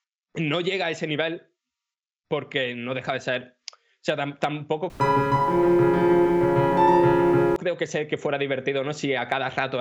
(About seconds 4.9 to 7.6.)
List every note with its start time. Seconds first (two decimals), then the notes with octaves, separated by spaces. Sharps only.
5.00 C#3 B5
5.16 C#3
5.31 C#3 B5
5.48 F3
5.63 F3
5.79 C#3
5.93 F3
6.09 F3
6.25 F3
6.41 C#3
6.56 C#3
6.72 F3
6.77 A5
6.87 F3 A#5
7.03 C#3
7.18 F3
7.33 C#3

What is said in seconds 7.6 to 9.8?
creo que sea que fuera divertido, ¿no? Si a cada rato